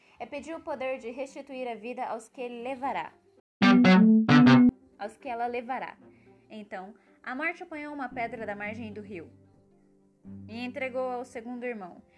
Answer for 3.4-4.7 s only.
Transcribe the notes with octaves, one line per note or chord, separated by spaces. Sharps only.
G3 B3
F#3
A3
D3 B3
C3